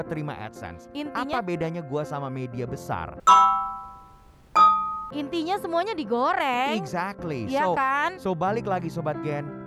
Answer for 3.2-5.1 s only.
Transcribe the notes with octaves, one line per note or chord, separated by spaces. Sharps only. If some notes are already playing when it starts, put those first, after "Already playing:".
G5 B5 C#6 E6
A5 D#6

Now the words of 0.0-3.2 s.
terima AdSense. Intinya Apa bedanya gue sama media besar?